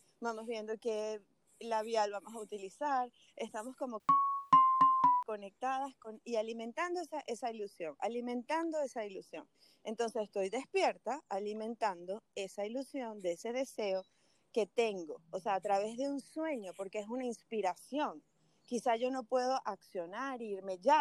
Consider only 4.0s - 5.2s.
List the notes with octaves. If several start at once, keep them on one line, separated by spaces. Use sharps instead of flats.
C#6
C6
C6
B5